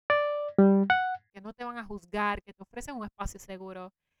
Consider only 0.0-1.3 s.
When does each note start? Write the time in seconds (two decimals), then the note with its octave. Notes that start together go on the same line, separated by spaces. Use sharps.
0.10 D5
0.58 G3
0.90 F#5